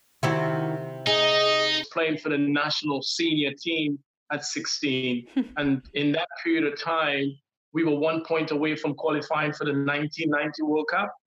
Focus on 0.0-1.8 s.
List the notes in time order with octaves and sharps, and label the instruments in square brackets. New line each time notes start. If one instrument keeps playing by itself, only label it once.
[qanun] C3 C4 D6 [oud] D#3 E4 F#4
[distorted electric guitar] D#4 [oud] G#4 [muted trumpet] D#5